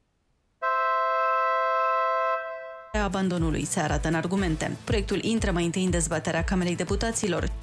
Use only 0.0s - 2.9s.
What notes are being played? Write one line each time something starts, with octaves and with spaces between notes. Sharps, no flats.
C5 E5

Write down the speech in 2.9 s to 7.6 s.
a abandonului, se arată în argumente. Proiectul intră mai întâi în dezbaterea Camerei Deputaților.